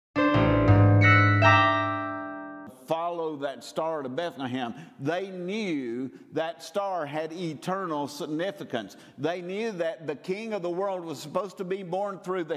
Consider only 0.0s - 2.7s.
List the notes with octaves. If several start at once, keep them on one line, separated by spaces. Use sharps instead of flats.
D4 C5
A1
G#2
E6 F#6 A#6 B6 C#7
E5 G5 A#5 D6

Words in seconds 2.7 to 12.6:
follow that star to Bethlehem. They knew that star had eternal significance. They knew that the king of the world was supposed to be born through the